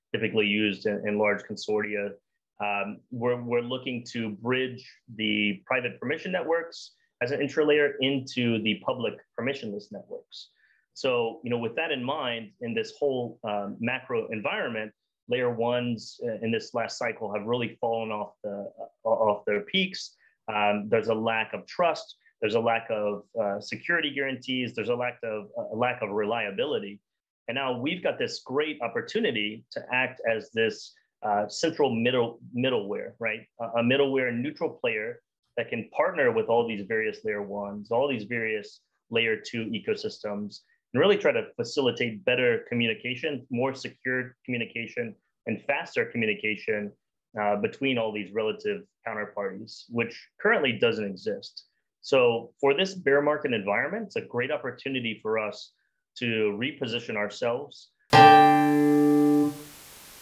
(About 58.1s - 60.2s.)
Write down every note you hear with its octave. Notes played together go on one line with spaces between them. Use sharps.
D3 G5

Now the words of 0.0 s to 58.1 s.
typically used in, in large consortia. Um, we're, we're looking to bridge the private permission networks as an intra-layer into the public permissionless networks. So, you know, with that in mind, in this whole um, macro environment, layer ones uh, in this last cycle have really fallen off the uh, off their peaks. Um, there's a lack of trust. There's a lack of uh, security guarantees. There's a lack of a lack of reliability. And now we've got this great opportunity to act as this uh, central middle middleware, right? a middleware neutral player that can partner with all these various layer ones, all these various layer two ecosystems, and really try to facilitate better communication, more secure communication, and faster communication uh, between all these relative counterparties, which currently doesn't exist. So, for this bear market environment, it's a great opportunity for us to reposition ourselves